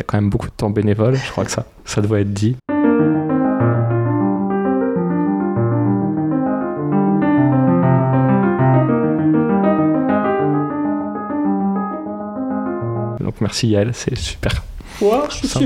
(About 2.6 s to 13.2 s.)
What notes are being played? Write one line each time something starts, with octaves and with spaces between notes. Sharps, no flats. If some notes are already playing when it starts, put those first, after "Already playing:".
D4
A#3
D#3
D#3
C4
G#3
A#2
A#2
F4
D4
G3
G3
G4
C4
A#4
F3
D4
G3
F4
A#2
D4
G3
D#3
D#3
C4
G#3
F4
D3
G3
D#3
D4
C3
C4
F3
C3
C3
C4
G3
F4
C3
D#4
A#3
D#3
D#3
A#3
G3
D#4
D#3
C4
G#3
G4
D3
G#4
D4
G#3
G#3
G#4
D4
G3
G3
G#4
D#4
G#3
G#3
C4
G#3
F4
A#2
G#3